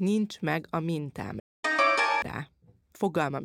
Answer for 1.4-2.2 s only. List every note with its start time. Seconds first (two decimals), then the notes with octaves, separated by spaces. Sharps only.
1.64 D#4 A#5
1.78 E4 C#5 D6
1.97 A#4 G#5 A5